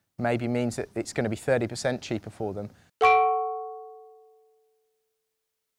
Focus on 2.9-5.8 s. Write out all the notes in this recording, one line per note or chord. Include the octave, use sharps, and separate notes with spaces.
A4 F#5 C#6 D7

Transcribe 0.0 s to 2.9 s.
maybe means that it's going to be 30% cheaper for them.